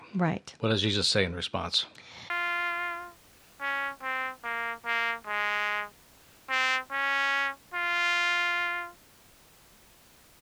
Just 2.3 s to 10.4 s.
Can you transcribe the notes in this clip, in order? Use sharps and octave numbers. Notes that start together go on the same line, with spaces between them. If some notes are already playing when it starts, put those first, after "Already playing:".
Already playing: F4
C#4
C4
A#3
A#3
G#3
C4
C#4
F4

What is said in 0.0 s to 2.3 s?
Right. What does Jesus say in response?